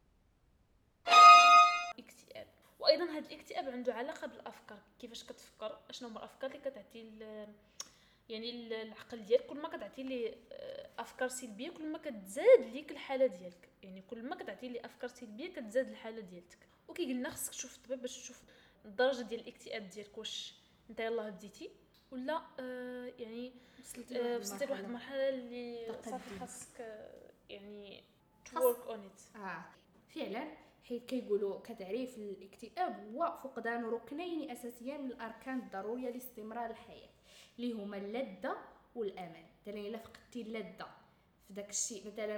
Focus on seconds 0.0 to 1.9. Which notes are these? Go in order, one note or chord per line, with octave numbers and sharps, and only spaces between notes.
F5 D#6